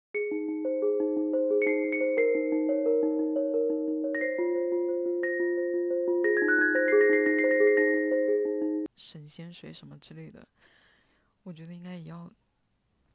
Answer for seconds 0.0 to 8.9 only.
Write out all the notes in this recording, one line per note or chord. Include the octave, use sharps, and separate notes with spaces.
G#4 C#7
D#4
D#4
C5
G#4
D#4
D#4
C5
G#4
C#7
D#4 C7
D#4
C#7
C5
A#4 C7
D#4
D#4
C#5
A#4
D#4
D#4
C#5
A#4
D#4
D#4
C#5
A#6
C5 C7
F4
C5
F4
C5
F4
C5 A#6
F4
C5
F4
C5
F4
G#4 A#6
G#6
D#4
F#6
D#4 G#6
C5 A#6
G#4 C7
A#6
D#4 C7
D#4 A#6
C7
C5
A#6
G#4
C7
D#4 A#6
D#4
C5
G#4
D#4
D#4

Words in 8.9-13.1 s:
神仙水什么之类的，我觉得应该也要